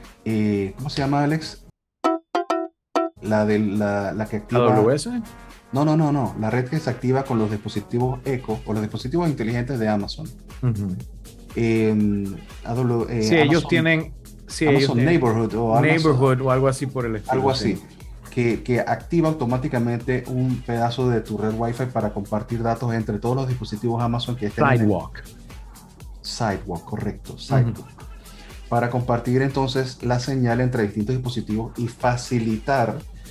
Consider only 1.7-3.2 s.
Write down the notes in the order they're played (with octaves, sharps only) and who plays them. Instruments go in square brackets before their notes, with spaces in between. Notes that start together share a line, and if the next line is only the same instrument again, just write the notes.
[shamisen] E4 F#4
F4 G4
E4 F#4
E4 F#4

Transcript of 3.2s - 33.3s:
La, de, la, la que activa... ¿AWS? No, no, no, no. La red que se activa con los dispositivos Echo o los dispositivos inteligentes de Amazon. Eh, sí, ellos tienen... Sí, Amazon Neighborhood o Neighborhood o algo así por el estilo. Algo así que, activa automáticamente un pedazo de tu red Wi-Fi para compartir datos entre todos los dispositivos Amazon que estén Sidewalk. Sidewalk, correcto. Sidewalk. Para compartir entonces la señal entre distintos dispositivos y facilitar